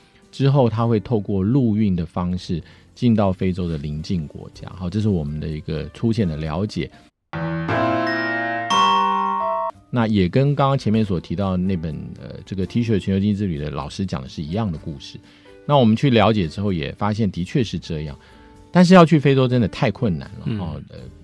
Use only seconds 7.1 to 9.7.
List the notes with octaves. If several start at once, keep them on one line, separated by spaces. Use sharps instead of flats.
E2
A#2 C4 E4
A#6
G3 B4 A#5 C6 C#6
E5